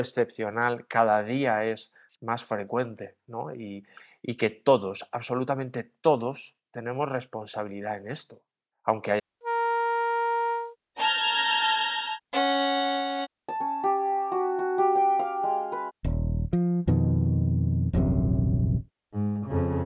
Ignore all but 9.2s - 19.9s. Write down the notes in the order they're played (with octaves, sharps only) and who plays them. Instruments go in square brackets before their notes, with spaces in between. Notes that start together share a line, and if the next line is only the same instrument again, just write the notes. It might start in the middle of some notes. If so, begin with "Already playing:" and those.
[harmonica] A#4
[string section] A5 A#5 F6 G6 G#6 A#6
[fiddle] C#4 F#5
[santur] A5
C#4
G4
F#4
F#4
G4
G5
F5
G#3
B4
[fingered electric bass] D#1
F3
F2 B2 D#3
D#1 A#1 F#2 C3
[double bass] G#2
F2 C#3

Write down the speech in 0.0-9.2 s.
excepcional, cada día es más frecuente, ¿no? Y, que todos, absolutamente todos, tenemos responsabilidad en esto. Aunque hay